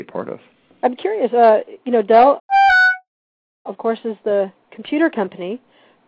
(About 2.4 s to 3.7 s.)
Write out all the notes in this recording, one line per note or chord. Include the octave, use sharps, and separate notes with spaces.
G5
F#5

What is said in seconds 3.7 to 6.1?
of course, is the computer company,